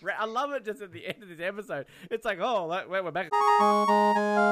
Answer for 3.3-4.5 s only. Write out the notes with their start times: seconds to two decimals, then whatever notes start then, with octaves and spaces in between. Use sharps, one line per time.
3.32 G#4 A#5
3.40 C#6
3.47 A#5
3.60 G#3 C#6
3.88 G#3 A#5
4.15 G#3 G#5
4.36 F5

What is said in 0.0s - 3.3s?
Ra- I love it. Just at the end of this episode, it's like, oh, like, we're back.